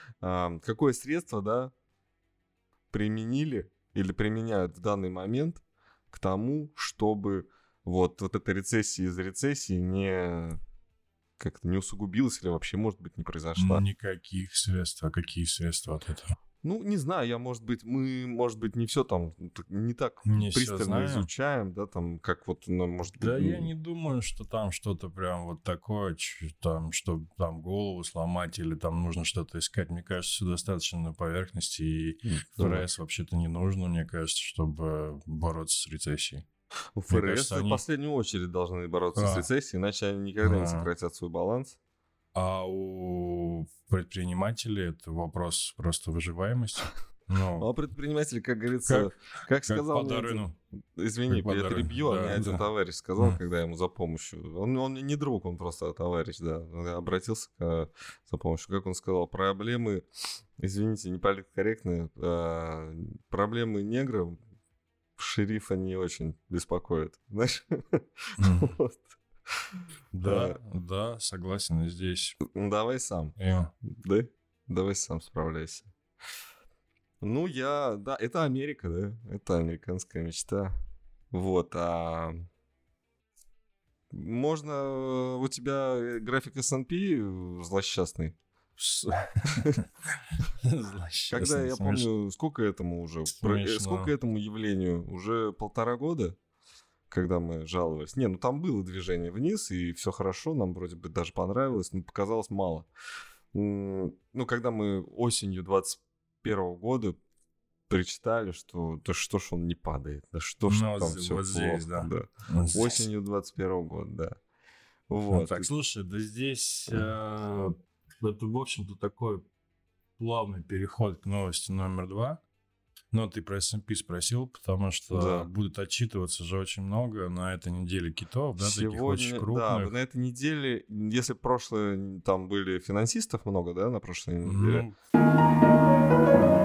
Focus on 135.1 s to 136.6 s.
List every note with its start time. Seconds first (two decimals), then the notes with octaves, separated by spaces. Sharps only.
135.14 D#3 G#5
135.38 D#2 A#5
135.62 D#3 D#5
135.86 D#2 C#5
136.10 E3 B4
136.26 C#5
136.34 F#2
136.42 D#5